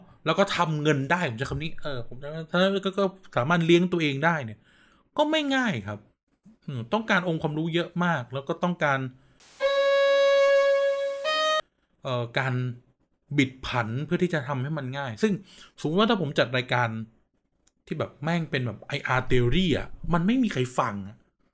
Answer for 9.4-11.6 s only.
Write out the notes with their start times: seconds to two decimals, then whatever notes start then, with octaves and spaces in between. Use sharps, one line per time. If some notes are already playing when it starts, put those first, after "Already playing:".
9.60 C#5
11.25 D#5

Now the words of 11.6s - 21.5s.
เอ่อการบิดผันเพื่อที่จะทำให้มันง่าย ซึ่งสมมติว่าถ้าผมจัดรายการ ที่แบบแม่งเป็นแบบ IR theory อะ มันไม่มีใครฟัง